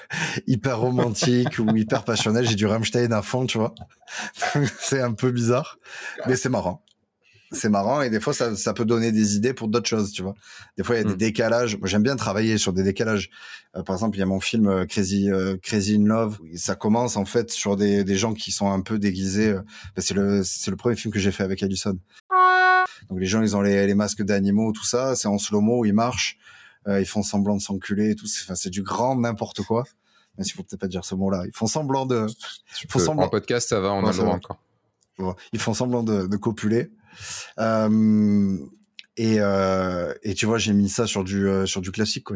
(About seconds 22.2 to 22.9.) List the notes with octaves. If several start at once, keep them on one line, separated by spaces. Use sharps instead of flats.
F#4